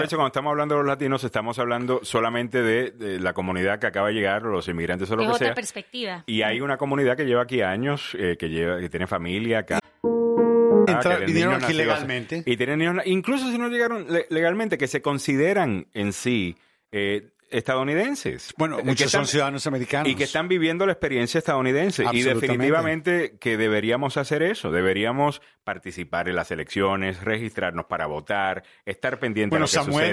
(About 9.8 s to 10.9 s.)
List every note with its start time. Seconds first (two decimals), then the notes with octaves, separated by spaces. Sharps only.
10.04 A#3
10.37 A#3
10.71 G#3